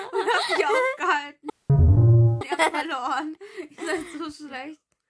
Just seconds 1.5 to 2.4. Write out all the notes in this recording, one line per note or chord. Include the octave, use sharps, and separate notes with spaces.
C#3
E2
G2
A#2